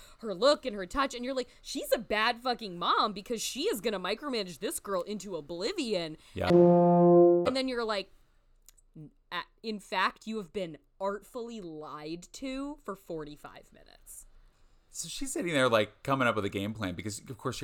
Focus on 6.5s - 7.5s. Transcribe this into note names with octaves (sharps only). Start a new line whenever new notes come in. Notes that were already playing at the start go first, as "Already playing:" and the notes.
Already playing: F3